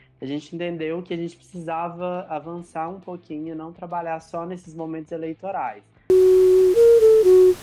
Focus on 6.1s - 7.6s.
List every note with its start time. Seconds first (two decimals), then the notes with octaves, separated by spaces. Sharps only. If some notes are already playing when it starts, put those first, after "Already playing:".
Already playing: F#4
6.75 A#4
7.01 A4
7.24 F#4